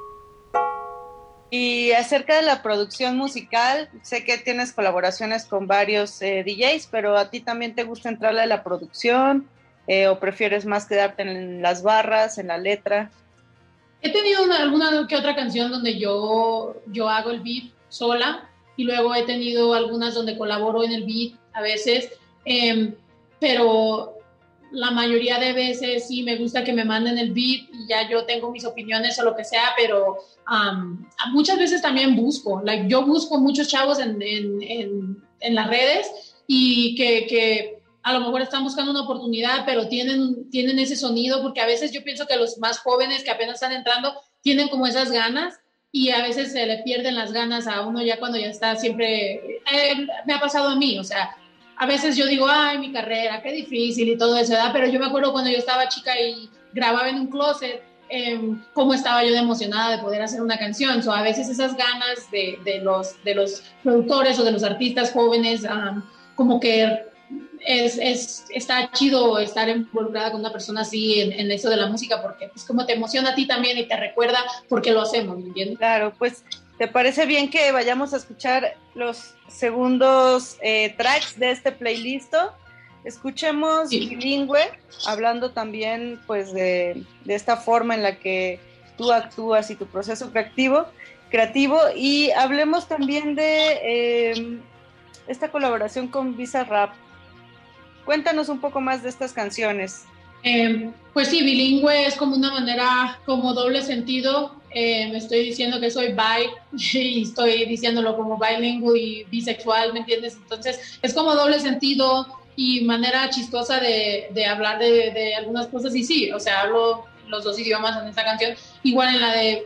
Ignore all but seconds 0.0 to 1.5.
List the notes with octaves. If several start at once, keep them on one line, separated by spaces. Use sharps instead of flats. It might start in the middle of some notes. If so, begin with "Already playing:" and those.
Already playing: G#4 C#6
G#4 B4 F5 G#5 C#6